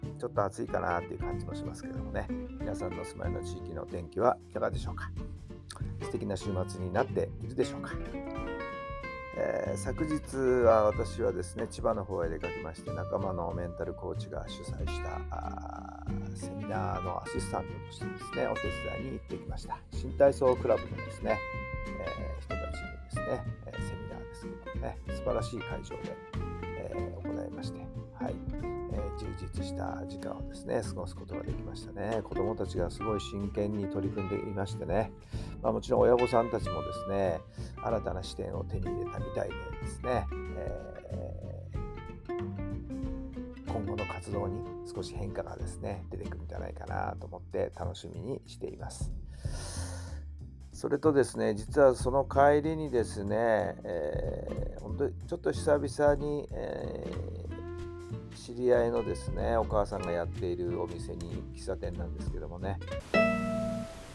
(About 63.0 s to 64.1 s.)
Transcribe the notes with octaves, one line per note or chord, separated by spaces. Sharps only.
A#1 G3 A#3 E5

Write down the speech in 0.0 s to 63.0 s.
ちょっと暑いかなっていう感じもしますけどもね。皆さんの住まいの地域の天気はいかがでしょうか？素敵な週末になっているでしょうか？えー、昨日は私はですね千葉の方へ出かけまして仲間のメンタルコーチが主催したセミナーのアシスタントとしてですねお手伝いに行ってきました新体操クラブのですね、えー、人たちにですね、えセミナーですけどもね、素晴らしい会場で、実した時間をですね、過ごすことができましたね。子どもたちがすごい真剣に取り組んでいましてね、まあ、もちろん親御さんたちもですね、新たな視点を手に入れたみたいでですね、えー、今後の活動に少し変化がですね、出てくるんじゃないかなと思って楽しみにしています。それとですね、実はその帰りにですね、えー、本当にちょっと久々に、えー、知り合いのですね、お母さんがやっているお店に喫茶店なんですけどもね、